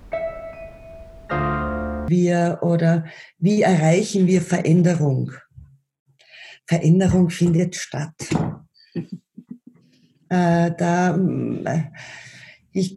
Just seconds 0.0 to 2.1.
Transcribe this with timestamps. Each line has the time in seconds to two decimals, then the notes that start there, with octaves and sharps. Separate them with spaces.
0.12 E5 C#7
0.53 D#7
1.29 D2 F4 C5 D#6 F6 A#6